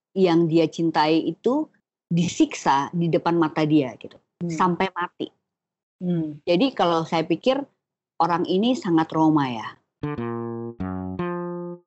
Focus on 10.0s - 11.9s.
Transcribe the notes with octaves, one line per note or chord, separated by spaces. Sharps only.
D3
A#2
F#2
F3